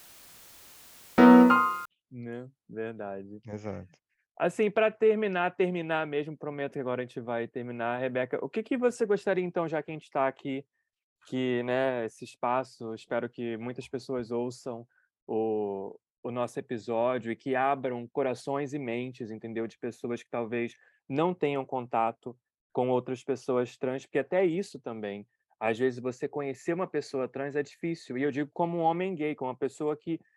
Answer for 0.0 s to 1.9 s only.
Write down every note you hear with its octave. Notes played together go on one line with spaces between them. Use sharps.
F#3 B3 E4 A#4
C6 D#6 F6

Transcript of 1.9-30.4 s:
Né? Verdade. Exato. Assim, para terminar, terminar mesmo, prometo que agora a gente vai terminar. Rebeca, o que, que você gostaria, então, já que a gente está aqui, que né, esse espaço, espero que muitas pessoas ouçam o, o nosso episódio e que abram corações e mentes, entendeu? De pessoas que talvez não tenham contato com outras pessoas trans, porque até isso também. Às vezes você conhecer uma pessoa trans é difícil. E eu digo como um homem gay, como uma pessoa que